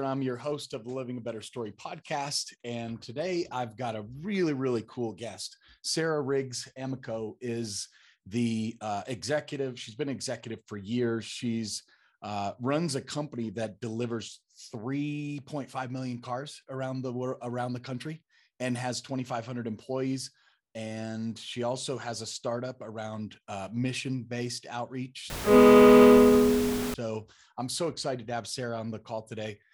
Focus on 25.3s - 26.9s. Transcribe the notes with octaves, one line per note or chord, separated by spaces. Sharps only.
G#3 B3